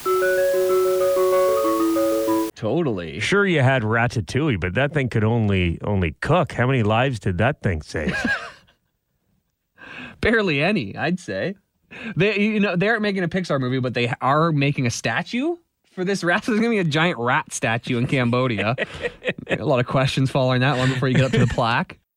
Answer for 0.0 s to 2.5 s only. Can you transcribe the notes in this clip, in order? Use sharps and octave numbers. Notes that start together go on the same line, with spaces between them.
F#4 E6
C#5 F#6
C#5 G#6
F#4
F#4 E6
C#5
C#5 D#6
F#4 C#6
C#5 C#6
A4
D#6
E4 C#6
E4 D#6
C#5 D#6
A4
E4 B5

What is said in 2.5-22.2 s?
Totally. Sure, you had Ratatouille, but that thing could only only cook. How many lives did that thing save? Barely any, I'd say. They, you know, they aren't making a Pixar movie, but they are making a statue for this rat. There's gonna be a giant rat statue in Cambodia. a lot of questions following that one before you get up to the plaque.